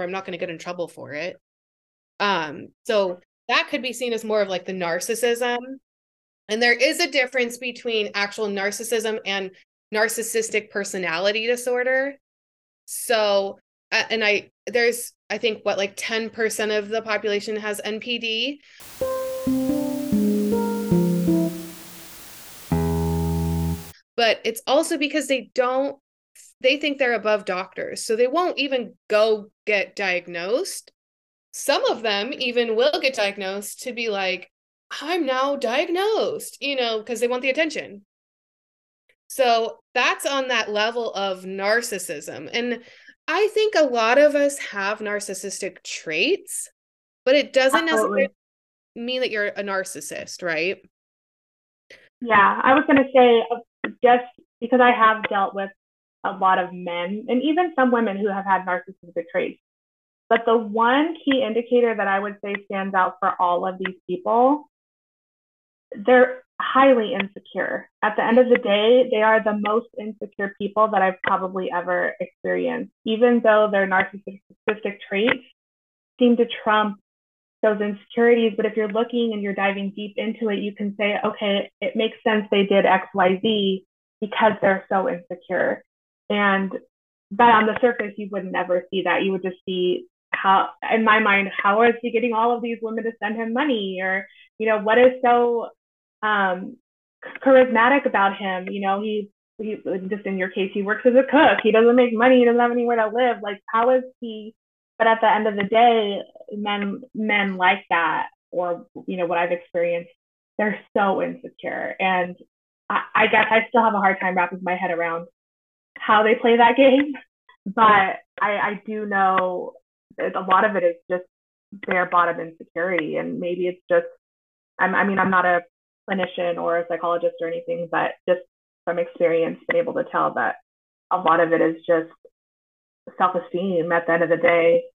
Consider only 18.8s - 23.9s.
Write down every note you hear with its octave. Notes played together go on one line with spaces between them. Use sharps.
C5
C4
D4
G#3
A#4
F3
E4
E2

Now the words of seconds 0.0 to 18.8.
I'm not going to get in trouble for it. Um, so that could be seen as more of like the narcissism. And there is a difference between actual narcissism and narcissistic personality disorder. So, and I, there's, I think, what, like 10% of the population has NPD,